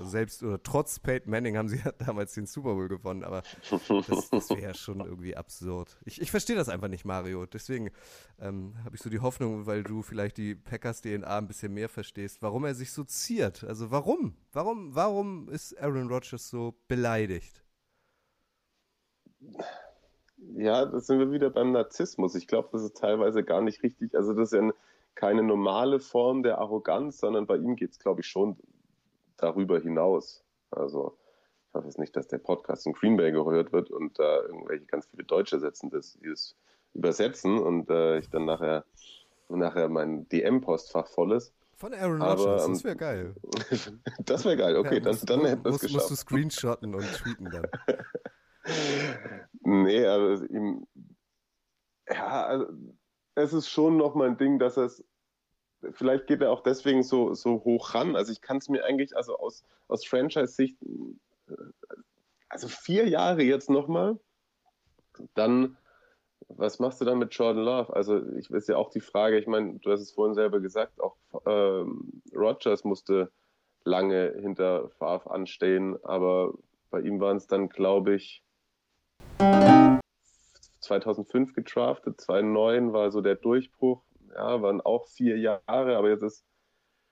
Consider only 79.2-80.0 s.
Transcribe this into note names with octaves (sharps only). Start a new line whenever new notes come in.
G3
D#4
D4
C3 D#4